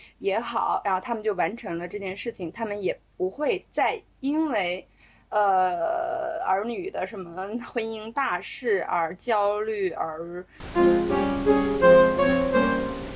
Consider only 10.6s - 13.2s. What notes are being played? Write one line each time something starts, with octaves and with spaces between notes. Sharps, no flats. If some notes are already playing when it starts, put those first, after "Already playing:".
F3 G#3 C4 F4
G3 C#4 G4
G3 C#4 G#4
F3 G#3 C4 C5
F3 C4 C#5
G3 A#3 C#4 C5